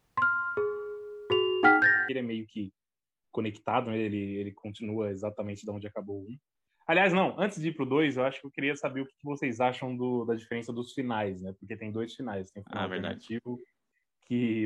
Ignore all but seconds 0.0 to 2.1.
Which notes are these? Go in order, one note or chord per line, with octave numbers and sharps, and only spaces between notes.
C6 F6
G#4
F#4 G#4 F7
D#4 G#4 F#5 G5 F6 B6
G6 A6 A#6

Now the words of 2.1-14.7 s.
ele é meio que conectado, né? ele, ele continua exatamente de onde acabou o 1. Aliás, não, antes de ir pro 2, eu acho que eu queria saber o que vocês acham do, da diferença dos finais, né? Porque tem dois finais. Tem o final ah, alternativo, verdade. que